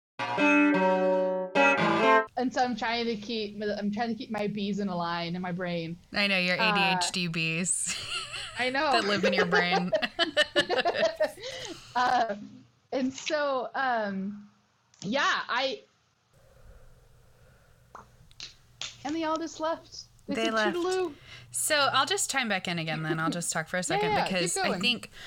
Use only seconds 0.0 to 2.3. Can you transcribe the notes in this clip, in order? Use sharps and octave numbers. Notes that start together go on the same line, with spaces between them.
A#2
G3 D4
F#3
G3 A#3 C#4
G#2 E3 G3
A3 C4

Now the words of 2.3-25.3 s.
and so I'm trying to keep I'm trying to keep my bees in a line in my brain. I know your uh, ADHD bees I know that live in your brain. uh, and so um, yeah, I and they all just left. They, They left. toodaloo. So I'll just chime back in again then. I'll just talk for a second yeah, because I think